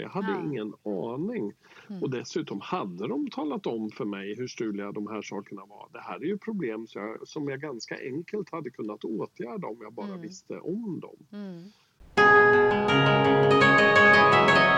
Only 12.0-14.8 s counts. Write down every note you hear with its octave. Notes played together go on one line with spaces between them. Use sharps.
B2 G#4
B2
B2
G#3
C#3 A#4
G#3
C#3
C#3
D#5
G#3 C#5
G#3 D#5
G#3 C#5
E3 D#5
F#3 E5
F#3 C#5
D#5